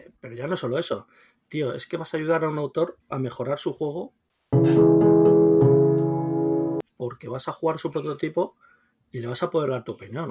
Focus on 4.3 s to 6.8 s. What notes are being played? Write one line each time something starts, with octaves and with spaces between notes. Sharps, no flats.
C#3 E3
E3 G#3
E3 G#3
E3 G#3
C#3 E3